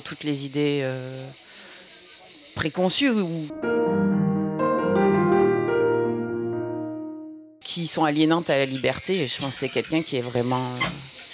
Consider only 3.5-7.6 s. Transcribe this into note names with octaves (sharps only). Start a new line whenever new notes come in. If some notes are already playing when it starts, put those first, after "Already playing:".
Already playing: D#4
A#3 A#4
G2
D#3
D#4
A#3 C5
A#4
G2
G4
D#3
F4
A#2 G4
D#4
A#4
A#2
A#3
A#2
D#4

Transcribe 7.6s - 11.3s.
qui sont aliénantes à la liberté. Je pense que c'est quelqu'un qui est vraiment euh,